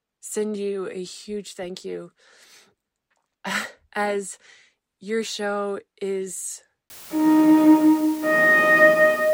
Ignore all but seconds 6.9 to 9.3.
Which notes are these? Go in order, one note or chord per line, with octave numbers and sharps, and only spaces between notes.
D#4
D#5